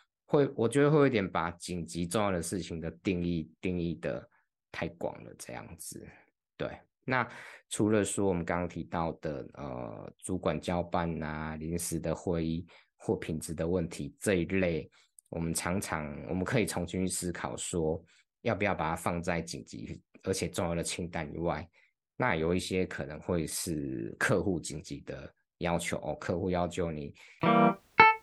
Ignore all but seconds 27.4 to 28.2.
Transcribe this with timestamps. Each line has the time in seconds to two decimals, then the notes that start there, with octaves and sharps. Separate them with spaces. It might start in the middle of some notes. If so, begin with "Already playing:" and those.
27.43 E3 G3 A#3
28.00 A4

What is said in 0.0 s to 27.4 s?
会，我觉得会有点把紧急重要的事情的定义定义的太广了这样子，对。那除了说我们刚刚提到的呃主管交办啊、临时的会议或品质的问题这一类，我们常常我们可以重新去思考说。要不要把它放在紧急而且重要的清单以外？那有一些可能会是客户紧急的要求哦，客户要求你